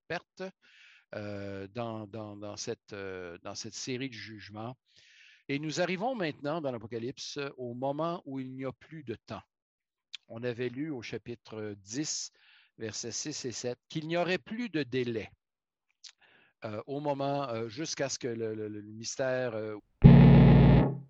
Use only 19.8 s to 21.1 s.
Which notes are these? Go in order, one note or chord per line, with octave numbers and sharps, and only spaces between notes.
A#1 C#3 F3 A#3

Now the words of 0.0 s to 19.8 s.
perte euh, dans, cette, euh, dans cette série de jugements. Et nous arrivons maintenant dans l'Apocalypse au moment où il n'y a plus de temps. On avait lu au chapitre 10, versets 6 et 7, qu'il n'y aurait plus de délai. Euh, au moment jusqu'à ce que le, mystère